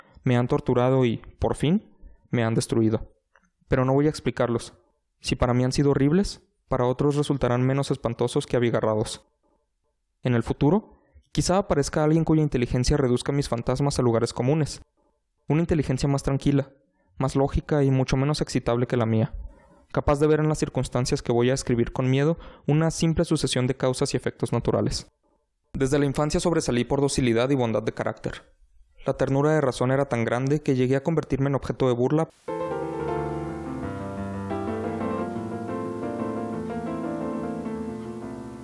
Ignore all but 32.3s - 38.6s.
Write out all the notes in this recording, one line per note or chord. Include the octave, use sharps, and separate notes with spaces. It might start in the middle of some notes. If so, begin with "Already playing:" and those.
E3 A4 C5
C5
D2
G4 A#4
E3
A4
D2 A#4
F4 A4
D2
E3
D2
C3
G2
G3
G2
G2
G2 E4 G4
G2 A3
E3 A#3
G3 A3 C4
C4
F3 A#3
A2
F3 A#3
F3 A3 C4
F3
A2 A#3 D4
A2 A3 C4
F3 A#3
E2 A3
E2 A#3
E2 C4 E4
E3 A#3 D4
E2 A3 C4
E2 A3
A#3
E2
A3
E2
A#2
A#2
C2